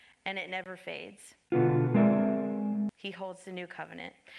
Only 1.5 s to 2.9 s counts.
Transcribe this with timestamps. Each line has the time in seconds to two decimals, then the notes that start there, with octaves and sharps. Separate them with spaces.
1.52 B2 D3 B3 F4
1.94 G#3 C4 A#4 D5 E5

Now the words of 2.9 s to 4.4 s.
He holds the new covenant.